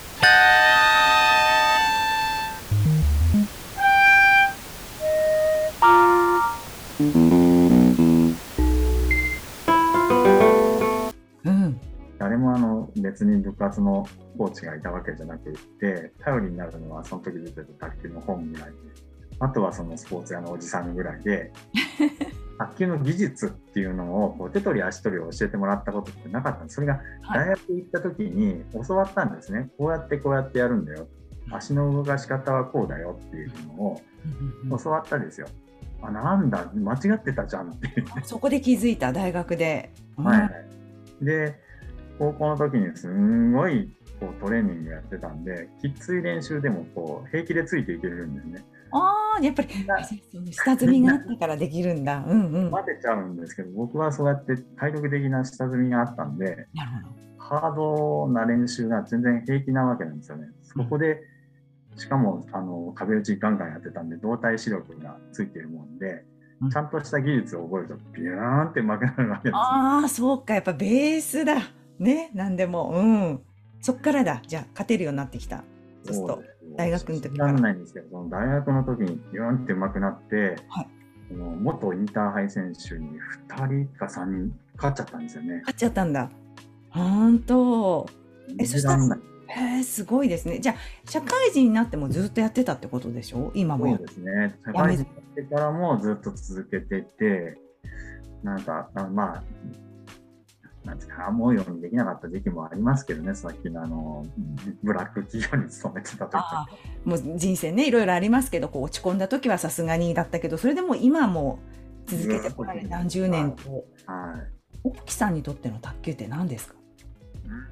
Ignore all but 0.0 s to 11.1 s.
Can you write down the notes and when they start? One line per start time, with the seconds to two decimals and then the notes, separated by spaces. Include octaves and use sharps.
0.23 D#5 F#5 A5 G6 A6
2.71 G#2
2.86 D#3
3.02 D2
3.20 E2
3.34 G#3
3.79 G5
5.00 D#5
5.82 F4 A#5 D6 F6
6.99 D3
7.14 E2
7.31 F2
7.69 B1
7.98 E2
8.58 B1
9.11 C7
9.68 E4
9.94 F4
10.10 B3
10.25 G3
10.40 A3
10.81 A3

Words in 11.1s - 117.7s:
うん。誰もあの別に部活のコーチがいたわけじゃなくって、頼りになるのはその時出てた卓球の本ぐらいで、あとはそのスポーツ屋のおじさんぐらいで、卓球の技術っていうのをこう手取り足取りを教えてもらったことってなかったんです。それが大学行った時に教わったんですね。こうやってこうやってやるんだよ。足の動かし方はこうだよっていうのを教わったんですよ。あ、なんだ、間違ってたじゃんって。そこで気づいた、大学で。はい。で、高校の時にすんごいこうトレーニングやってたんで、きつい練習でもこう平気でついていけるんですね。ああ、やっぱり、下積みがあったからできるんだ。うんうん。な混ぜちゃうんですけど、僕はそうやって体力的な下積みがあったんで、るほど。ハードな練習が全然平気なわけなんですよね。そこで、しかも、あの、壁打ちガンガンやってたんで、動体視力がついてるもんでうん、ちゃんとした技術を覚えると、ビューンって上手くなるわけですよ。ああ、そうか。やっぱベースだ。ね、なんでも。うん。そっからだ。じゃあ、勝てるようになってきた。そうすると。大学の時からならないんですけど、その大学の時にビューンって上手くなって、はい元インターハイ選手に 2人か3人勝っちゃったんですよね。勝っちゃったんだ。ほんと。え、そしたら、へえ、すごいですね。じゃあ、社会人になってもずっとやってたってことでしょ？今もそうですね。社会人になってからもずっと続けてて、なんか、あまあ、なんですか、思うようにできなかった時期もありますけどね、さっきのあの、ブラック企業に勤めてた時もう人生ね、いろいろありますけど、こう落ち込んだ時はさすがにだったけど、それでも今も続けてこられ何十年と。はい。奥木さんにとっての卓球って何ですか？